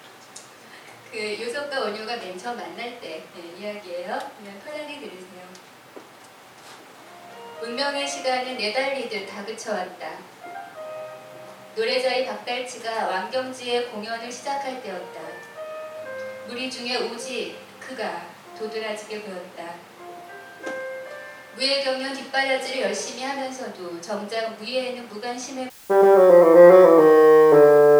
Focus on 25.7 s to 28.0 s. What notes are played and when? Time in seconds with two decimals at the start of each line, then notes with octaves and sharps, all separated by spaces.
25.90 G3
26.03 G3
26.16 F#3
26.30 F3
26.42 E3
26.55 F3
26.71 F#3
26.84 E3
26.98 D#3
27.52 D3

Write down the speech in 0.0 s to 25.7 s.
그 요석과 원효가 맨 처음 만날 때 네, 이야기예요. 그냥 편하게 들으세요. 운명의 시간은 내달리듯 다그쳐왔다. 노래자의 박달치가 왕경지의 공연을 시작할 때였다. 무리 중에 오직 그가 도드라지게 보였다. 무예 경연 뒷바라지를 열심히 하면서도 정작 무예에는 무관심해